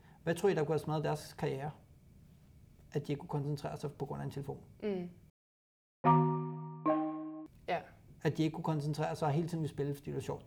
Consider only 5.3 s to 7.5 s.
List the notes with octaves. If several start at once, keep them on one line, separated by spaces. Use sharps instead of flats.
D#3 B3 F#4 F5 A#5 D6
D#4 D#5 G5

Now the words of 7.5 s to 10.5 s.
ja, At de ikke kunne koncentrere sig og hele tiden ville spille, fordi det var sjovt.